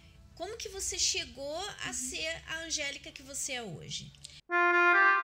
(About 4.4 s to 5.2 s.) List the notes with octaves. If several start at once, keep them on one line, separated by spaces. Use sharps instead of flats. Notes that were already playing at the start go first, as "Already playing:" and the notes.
F4
F4
G4